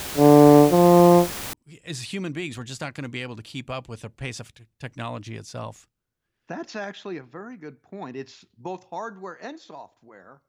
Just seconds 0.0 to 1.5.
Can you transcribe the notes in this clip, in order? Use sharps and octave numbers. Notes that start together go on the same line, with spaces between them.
D3
F3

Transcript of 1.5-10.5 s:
as human beings, we're just not going to be able to keep up with the pace of t- technology itself. That's actually a very good point. It's both hardware and software.